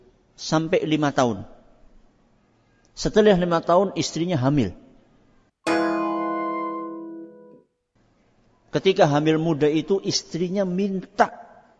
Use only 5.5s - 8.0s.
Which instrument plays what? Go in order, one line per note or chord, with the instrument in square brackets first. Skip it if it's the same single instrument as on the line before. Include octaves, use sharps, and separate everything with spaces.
[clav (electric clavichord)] E3 F3 G#3 [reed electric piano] E4 [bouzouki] B4 [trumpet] C6